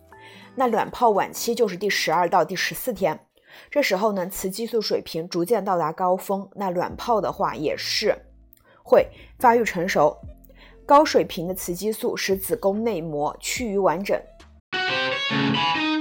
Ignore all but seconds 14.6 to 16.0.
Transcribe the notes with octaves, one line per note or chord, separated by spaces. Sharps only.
F#4
G4 C5
C#5
C#3 A3
G#5 B5
D#4